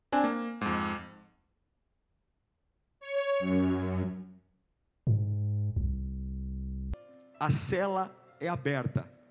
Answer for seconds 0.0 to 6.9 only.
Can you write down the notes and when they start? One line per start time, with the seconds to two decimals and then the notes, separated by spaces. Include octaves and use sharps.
0.12 C4 D4 G#5
0.24 A#3
0.61 F2 G#2
3.00 C#5
3.39 F#2
5.07 G#2
5.76 C2